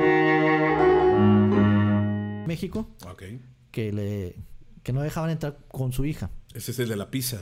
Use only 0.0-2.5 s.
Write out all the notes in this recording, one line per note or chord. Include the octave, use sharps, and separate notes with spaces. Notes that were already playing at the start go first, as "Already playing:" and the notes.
Already playing: D#3 F#4
G#4
F#4
G#4
F#4
G#2
G#2 G#3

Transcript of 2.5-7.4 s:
México, Ok. que le. que no dejaban entrar con su hija. Ese es el de la pizza,